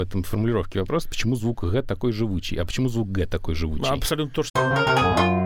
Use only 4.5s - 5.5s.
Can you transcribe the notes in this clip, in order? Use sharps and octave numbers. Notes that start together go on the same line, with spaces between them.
C3 C5
C#3
A#4
C3 A#4
F#2 G#4
F2
F#2 F4